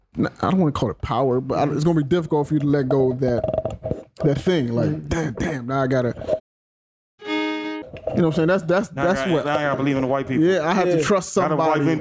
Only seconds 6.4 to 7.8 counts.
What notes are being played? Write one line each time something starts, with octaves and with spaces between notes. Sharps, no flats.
D#4 G#4